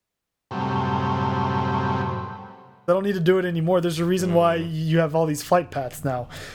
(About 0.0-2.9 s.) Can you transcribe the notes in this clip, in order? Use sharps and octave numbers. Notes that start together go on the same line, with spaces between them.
F#2 A2 C3 G3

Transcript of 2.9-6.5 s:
I don't need to do it anymore. There's a reason why Mm. you have all these flight paths now.